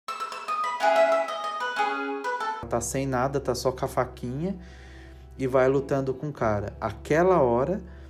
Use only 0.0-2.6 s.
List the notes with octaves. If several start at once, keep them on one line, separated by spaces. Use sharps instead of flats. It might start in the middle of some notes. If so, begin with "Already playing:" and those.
E6
E6
E6
D#6
B5
C#4 E4 G#4 F#5
E5
E5
D#5
D#5
B4
C#4 G#4
B4
A4